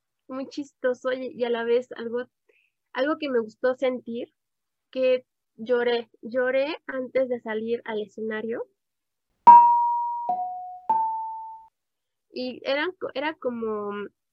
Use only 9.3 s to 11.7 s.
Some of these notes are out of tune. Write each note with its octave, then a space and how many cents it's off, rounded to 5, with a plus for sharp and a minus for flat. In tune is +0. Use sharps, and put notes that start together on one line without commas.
A#5 +35
F#5 -25
A5 +20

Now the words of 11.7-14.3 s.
y eran, era como